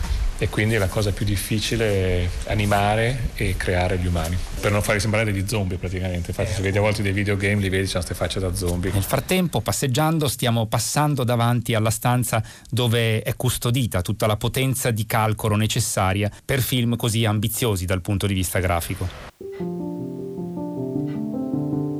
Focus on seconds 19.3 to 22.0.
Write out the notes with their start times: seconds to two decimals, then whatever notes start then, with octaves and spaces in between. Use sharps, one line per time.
19.41 G4
19.60 F3
19.80 D4
19.98 C3
20.18 G4
20.37 F3
20.57 D4
20.76 C3
20.95 D3
21.15 A3
21.33 C4
21.53 D3
21.73 D3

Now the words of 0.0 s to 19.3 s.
e quindi la cosa più difficile è animare e creare gli umani. Per non farli sembrare degli zombie praticamente. Infatti se vedi a volte dei videogame li vedi c'è queste facce da zombie. Nel frattempo passeggiando stiamo passando davanti alla stanza dove è custodita tutta la potenza di calcolo necessaria per film così ambiziosi dal punto di vista grafico.